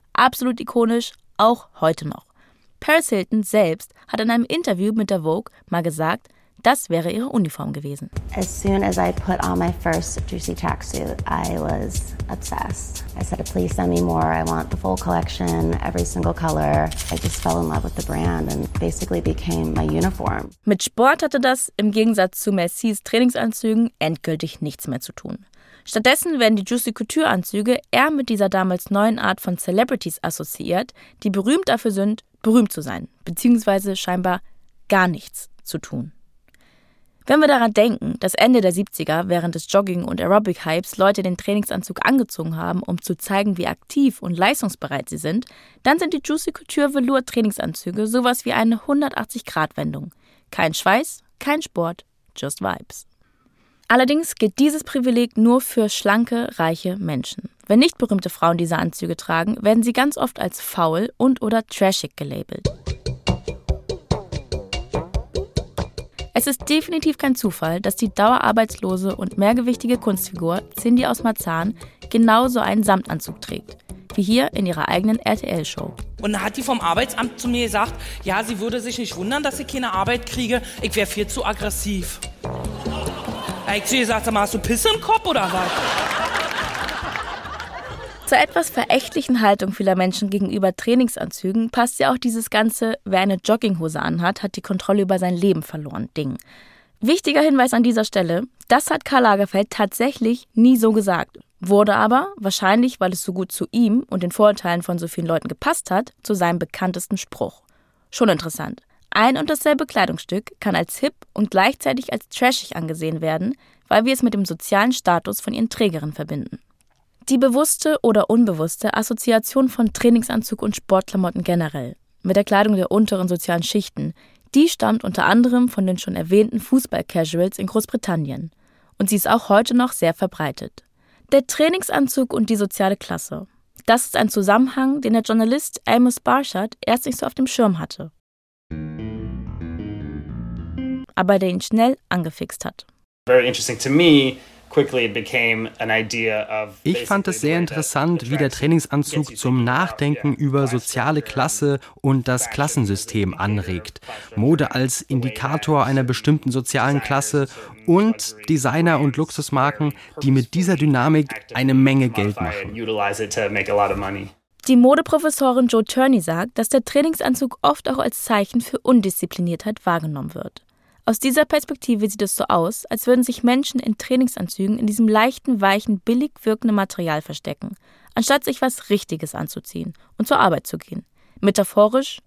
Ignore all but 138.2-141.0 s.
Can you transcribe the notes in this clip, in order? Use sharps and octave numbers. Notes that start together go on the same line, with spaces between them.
D#2
A2
B1
E1
E2
G#2
D2
A#1
E2
C4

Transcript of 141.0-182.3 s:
aber der ihn schnell angefixt hat. Very interesting to me ich fand es sehr interessant, wie der Trainingsanzug zum Nachdenken über soziale Klasse und das Klassensystem anregt. Mode als Indikator einer bestimmten sozialen Klasse und Designer und Luxusmarken, die mit dieser Dynamik eine Menge Geld machen. Die Modeprofessorin Joe Turney sagt, dass der Trainingsanzug oft auch als Zeichen für Undiszipliniertheit wahrgenommen wird. Aus dieser Perspektive sieht es so aus, als würden sich Menschen in Trainingsanzügen in diesem leichten, weichen, billig wirkenden Material verstecken, anstatt sich was Richtiges anzuziehen und zur Arbeit zu gehen, metaphorisch